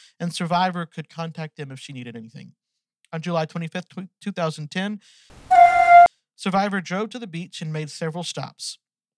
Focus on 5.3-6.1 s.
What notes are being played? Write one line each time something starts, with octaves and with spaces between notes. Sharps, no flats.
F#5
F5